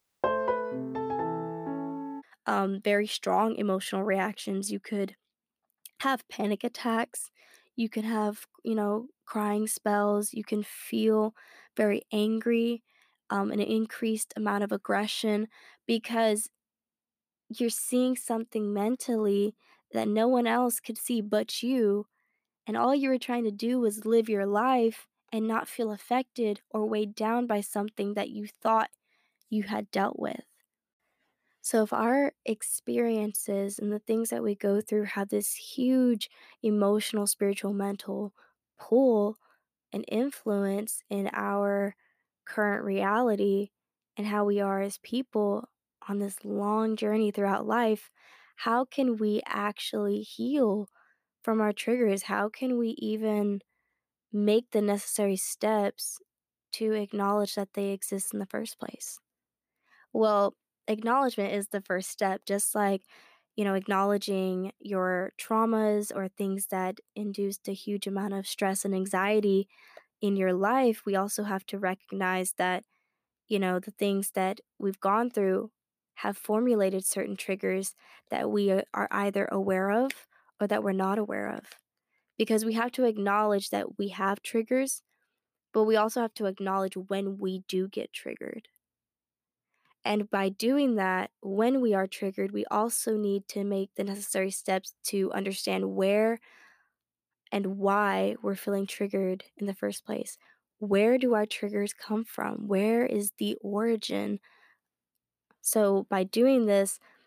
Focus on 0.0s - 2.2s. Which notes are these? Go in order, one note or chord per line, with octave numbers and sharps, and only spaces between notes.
A3 C5 C6
B4 B5
C3
A4 A5
G#5
E3 A4 A5
C#4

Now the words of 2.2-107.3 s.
um, very strong emotional reactions. You could have panic attacks. You can have, you know, crying spells. You can feel very angry, um, an increased amount of aggression because you're seeing something mentally that no one else could see but you. And all you were trying to do was live your life and not feel affected or weighed down by something that you thought you had dealt with. So, if our experiences and the things that we go through have this huge emotional, spiritual, mental pull and influence in our current reality and how we are as people on this long journey throughout life, how can we actually heal from our triggers? How can we even make the necessary steps to acknowledge that they exist in the first place? Well, acknowledgement is the first step, just like, you know, acknowledging your traumas or things that induced a huge amount of stress and anxiety in your life. We also have to recognize that, you know, the things that we've gone through have formulated certain triggers that we are either aware of or that we're not aware of. Because we have to acknowledge that we have triggers, but we also have to acknowledge when we do get triggered. And by doing that, when we are triggered, we also need to make the necessary steps to understand where and why we're feeling triggered in the first place. Where do our triggers come from? Where is the origin? So, by doing this,